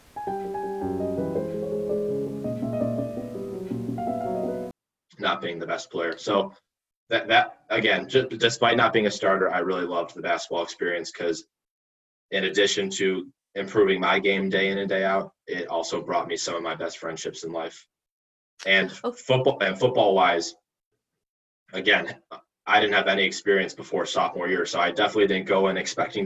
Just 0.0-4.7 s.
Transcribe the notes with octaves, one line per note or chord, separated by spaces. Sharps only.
G#5
G3 G5
G3
G#5
G3
F#2 G5
G3 D#5
E3 B4
G#3 C5
G#3
C#5
G#3
G#3 D5
C#3
G#3
A#2 D#5
A#2 E5
D#5
A#2 D5
A#2 D5
B3
G3
F#3
A#2
A#2
F5
B3 E5
F5
F#3
D#5
B3 B4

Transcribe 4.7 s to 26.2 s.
not being the best player. So that that again, just, despite not being a starter, I really loved the basketball experience because, in addition to improving my game day in and day out, it also brought me some of my best friendships in life. And okay. football and football wise, again, I didn't have any experience before sophomore year, so I definitely didn't go in expecting